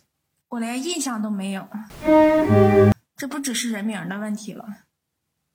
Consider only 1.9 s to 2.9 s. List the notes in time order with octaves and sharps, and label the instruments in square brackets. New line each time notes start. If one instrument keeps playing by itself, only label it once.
[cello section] D#4
G#2 G#3 G4